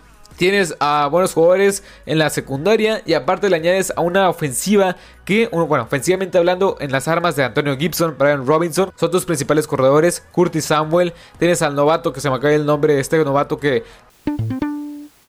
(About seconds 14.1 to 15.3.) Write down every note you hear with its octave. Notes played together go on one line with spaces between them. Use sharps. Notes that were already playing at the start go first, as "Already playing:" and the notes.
D4
A2
C4
D4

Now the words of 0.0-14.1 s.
Tienes a buenos jugadores en la secundaria y aparte le añades a una ofensiva que, bueno, ofensivamente hablando, en las armas de Antonio Gibson, Brian Robinson, son tus principales corredores, Curtis Samuel, tienes al novato que se me acaba el nombre, este novato que